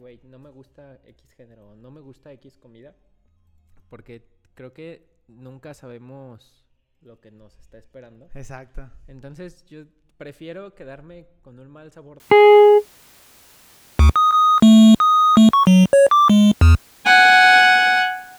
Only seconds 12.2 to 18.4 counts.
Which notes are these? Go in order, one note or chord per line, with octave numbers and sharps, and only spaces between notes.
G#4
D2
D#6
D#6
A3
D#6
A3
C#6
F#3
C#5
D6
G#3
E2
F#5 G#5